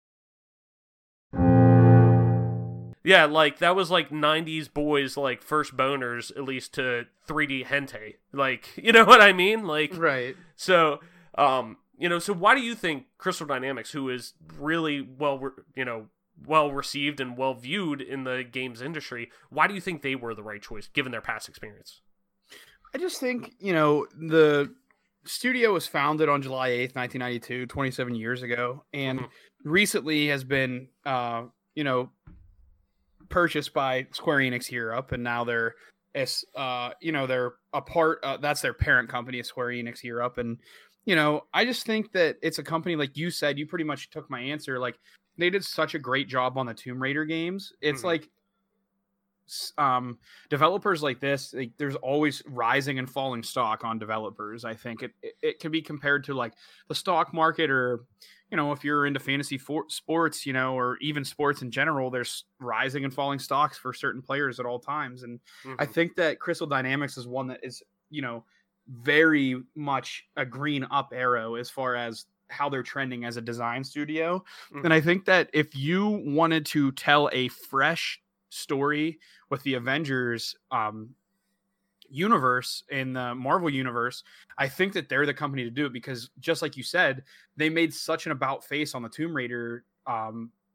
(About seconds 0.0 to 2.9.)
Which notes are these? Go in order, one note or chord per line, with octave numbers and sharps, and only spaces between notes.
F2 A#2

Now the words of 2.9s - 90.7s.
yeah, like that was like '90s boys like first boners at least to 3D hentai. Like you know what I mean? Like right. so, um, you know, so why do you think Crystal Dynamics, who is really well, re- you know, well received and well viewed in the games industry, why do you think they were the right choice given their past experience? I just think, you know, the studio was founded on July 8th, 1992, 27 years ago, and Mhm. recently has been, uh, you know, purchased by Square Enix Europe, and now they're, as, uh, you know, they're a part, uh, that's their parent company, Square Enix Europe. And, you know, I just think that it's a company, like you said, you pretty much took my answer. Like, they did such a great job on the Tomb Raider games. It's Mhm. like, um, developers like this, like, there's always rising and falling stock on developers. I think it, it it can be compared to like the stock market, or you know, if you're into fantasy for- sports, you know, or even sports in general, there's rising and falling stocks for certain players at all times. And I Mhm. think that Crystal Dynamics is one that is, you know, very much a green up arrow as far as how they're trending as a design studio. And I think that if you wanted to tell a fresh story with the Avengers um universe in the Marvel universe, I think that they're the company to do it because just like you said, they made such an about face on the Tomb Raider um